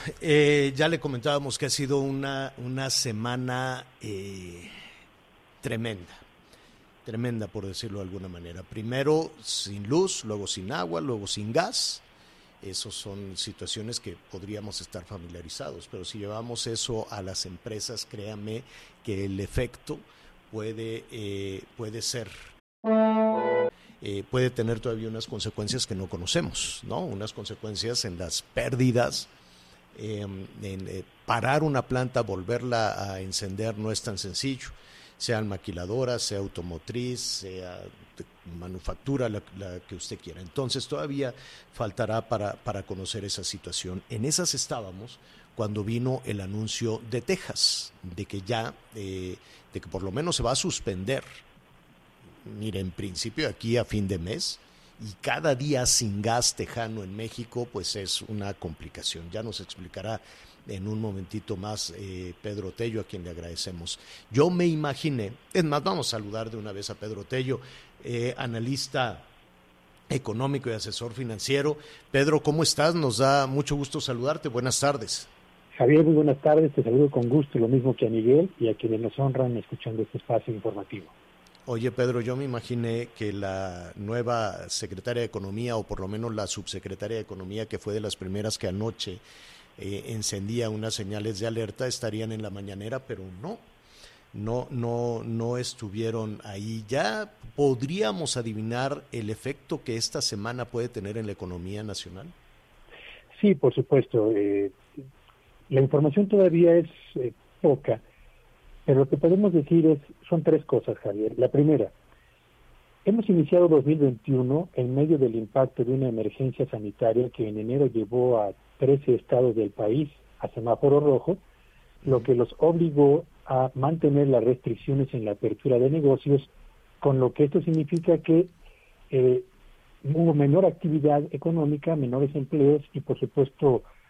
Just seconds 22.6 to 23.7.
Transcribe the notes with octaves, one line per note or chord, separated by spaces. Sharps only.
A3
A#2 G#3 B4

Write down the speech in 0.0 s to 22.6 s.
eh, ya le comentábamos que ha sido una, una semana eh, tremenda, tremenda por decirlo de alguna manera. Primero sin luz, luego sin agua, luego sin gas. Esas son situaciones que podríamos estar familiarizados, pero si llevamos eso a las empresas, créame que el efecto puede, eh, puede ser